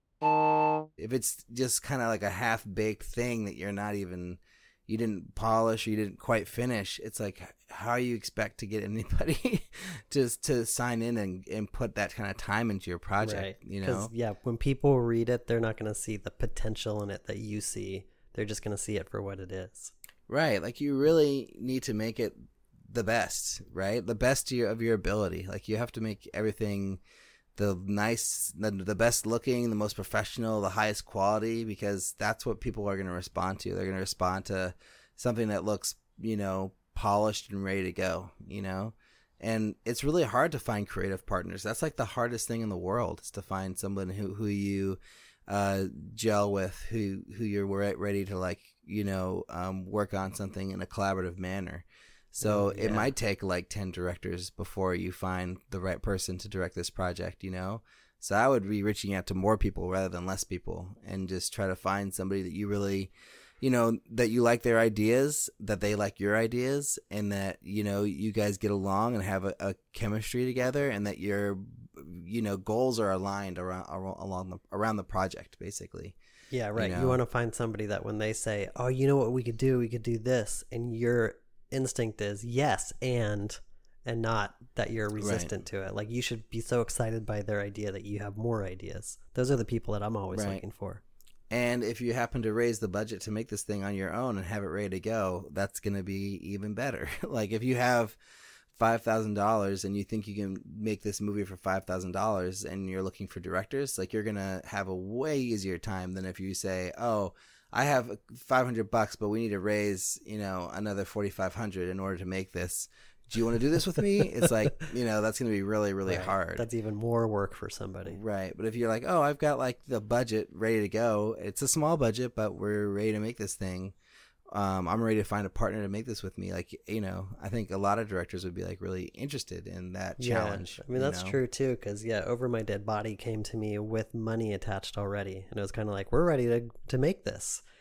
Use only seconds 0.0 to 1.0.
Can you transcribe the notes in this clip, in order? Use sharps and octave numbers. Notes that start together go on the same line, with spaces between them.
D#3 A5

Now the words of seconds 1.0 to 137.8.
If it's just kind of like a half baked thing that you're not even you didn't polish, or you didn't quite finish. It's like how you expect to get anybody just to sign in and and put that kind of time into your project. You know, yeah, when people read it, they're not going to see the potential in it that you see. they're just going to see it for what it is. Right. Like you really need to make it the best, right? The best of your, of your ability. Like you have to make everything the nice, the, the best looking, the most professional, the highest quality, because that's what people are going to respond to. They're going to respond to something that looks, you know, polished and ready to go, you know? And it's really hard to find creative partners. That's like the hardest thing in the world is to find someone who, who you, uh, gel with, who, who you're ready to like, you know, um, work on something in a collaborative manner. So mm, yeah. it might take like 10 directors before you find the right person to direct this project, you know? So I would be reaching out to more people rather than less people and just try to find somebody that you really, you know, that you like their ideas, that they like your ideas and that, you know, you guys get along and have a, a chemistry together and that your, you know, goals are aligned around, along the, around the project, basically. Yeah, right. You, know? you want to find somebody that when they say, "Oh, you know what we could do? We could do this," and you're instinct is yes and and not that you're resistant right. to it. Like you should be so excited by their idea that you have more ideas. Those are the people that I'm always right. looking for. And if you happen to raise the budget to make this thing on your own and have it ready to go, that's going to be even better. like if you have $5,000 and you think you can make this movie for $5,000 and you're looking for directors, like you're going to have a way easier time than if you say, "Oh, I have 500 bucks, but we need to raise, you know, another 4,500 in order to make this. Do you want to do this with me? it's like, you know, that's going to be really, really right. hard. That's even more work for somebody. Right. But if you're like, oh, I've got like the budget ready to go, it's a small budget, but we're ready to make this thing um, I'm ready to find a partner to make this with me. Like, you know, I think a lot of directors would be like really interested in that challenge. Yeah. I mean, that's know? true too. Cause yeah, Over My Dead Body came to me with money attached already. And it was kind of like, we're ready to, to make this.